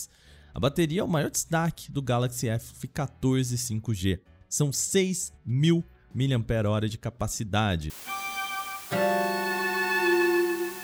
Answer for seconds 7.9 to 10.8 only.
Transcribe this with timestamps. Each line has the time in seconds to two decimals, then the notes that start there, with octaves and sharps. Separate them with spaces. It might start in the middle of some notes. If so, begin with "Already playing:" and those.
8.07 G5 D6
8.91 F3 G3 F#4 G#4 A5
9.98 F4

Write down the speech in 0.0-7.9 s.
A bateria é o maior destaque do Galaxy F14 5G são 6 mil mAh de capacidade.